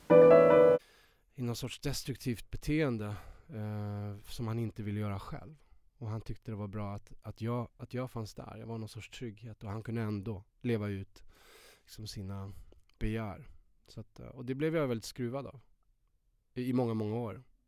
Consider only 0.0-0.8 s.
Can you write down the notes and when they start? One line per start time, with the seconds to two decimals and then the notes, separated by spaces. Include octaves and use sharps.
0.10 E3 B3 D4 B4 D5
0.22 D5
0.30 C#5 E5
0.50 B4 D5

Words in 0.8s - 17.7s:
i någon sorts destruktivt beteende uh, som han inte ville göra själv. Och han tyckte det var bra att, att, jag, att jag fanns där. Jag var någon sorts trygghet och han kunde ändå leva ut liksom, sina begär. Så att, eh, och det blev jag väldigt skruvad av. I, i många, många år